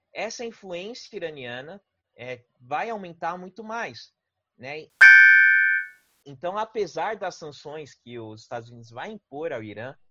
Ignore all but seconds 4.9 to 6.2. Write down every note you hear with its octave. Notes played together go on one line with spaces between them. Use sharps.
F#6 G6 A6 C#7 D7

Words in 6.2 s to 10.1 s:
Então, apesar das sanções que os Estados Unidos vai impor ao Irã